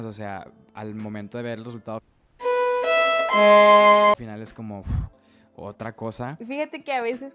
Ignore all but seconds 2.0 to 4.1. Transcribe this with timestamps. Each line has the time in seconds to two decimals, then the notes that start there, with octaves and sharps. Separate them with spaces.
2.42 B4
2.85 E5
3.31 G#3 C6